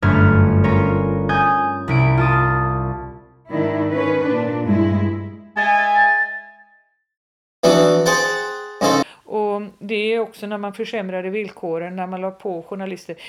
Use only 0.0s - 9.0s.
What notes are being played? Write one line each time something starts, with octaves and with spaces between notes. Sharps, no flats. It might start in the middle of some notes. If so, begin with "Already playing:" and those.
G1 F#2 A3 F6 G#6
C#4 F4 A#4 C#5
G#5 D#6 G6 G#6
C2 E4 D7
F4 A5 D#6
G#2 D#3 D4 E4
D#3 C#4 B4
A#2 D4
G2 G#3 E4
G#3 E5 G#5 A6
E3 B3 D4 F#4
G#4 C5 F#5 G5 A5
G#2 C#3 G#4 A4 C5